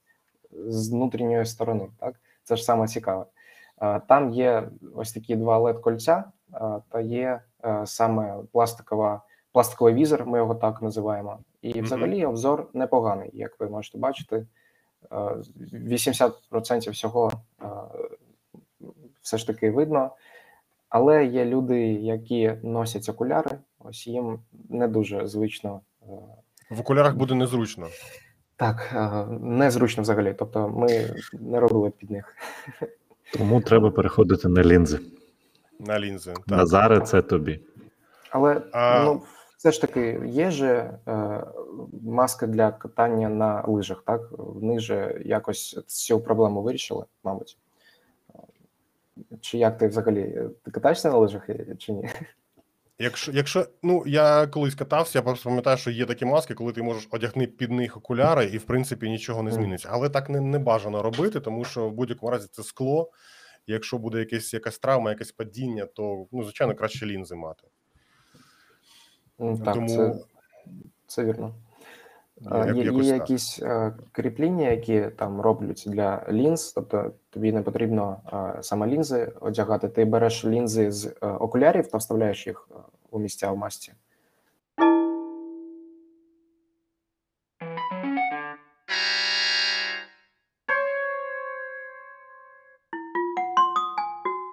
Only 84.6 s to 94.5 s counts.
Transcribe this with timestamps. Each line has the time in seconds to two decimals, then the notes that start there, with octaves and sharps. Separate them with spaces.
84.78 D4 E4 G#4 B4 D#5 A5
87.61 E3
87.77 B5
87.91 F#3
88.03 C#4
88.17 F#5
88.31 D3
88.90 G3 E4 F#4 C5 G#5 A#5
90.68 C5 C#5
92.93 E4
93.15 F4
93.37 F#5
93.57 C6
93.76 D#6
93.98 G#5
94.25 F#4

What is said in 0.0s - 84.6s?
з внутрішньої сторони, так це ж саме цікаве. Там є ось такі два led кольця, та є саме пластикова пластиковий візор, ми його так називаємо. І взагалі обзор непоганий, як ви можете бачити. Е, 80% всього е, все ж таки видно. Але є люди, які носять окуляри, ось їм не дуже звично. е, В окулярах буде незручно. Так, е, незручно взагалі. Тобто ми не робили під них. Тому треба переходити на лінзи. На лінзи. Так. Назаре, це тобі. Але А- ну, все ж таки є же е, маски для катання на лижах, так? Вони же якось цю проблему вирішили, мабуть. Чи як ти взагалі? Ти катаєшся на лижах е, чи ні? Якщо, якщо ну я колись катався, я просто пам'ятаю, що є такі маски, коли ти можеш одягни під них окуляри, і в принципі нічого не зміниться. Але так не, не бажано робити, тому що в будь-якому разі це скло. Якщо буде якесь якась травма, якесь падіння, то ну звичайно краще лінзи мати. Так, Тому- це, це вірно. Як- Є, якось є так. якісь е, кріпління, які там роблять для лінз, тобто тобі не потрібно е, саме лінзи одягати. Ти береш лінзи з е, окулярів та вставляєш їх у місця в масці.